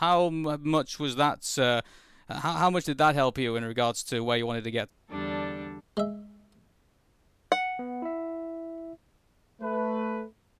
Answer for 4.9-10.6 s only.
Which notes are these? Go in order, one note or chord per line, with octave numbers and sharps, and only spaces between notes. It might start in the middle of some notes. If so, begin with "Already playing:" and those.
E2 D3 G3 D4 A4
G#3 E5
F#5
B3
E4 E5
A3 B4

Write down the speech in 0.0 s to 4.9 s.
How much was that? How, how much did that help you in regards to where you wanted to get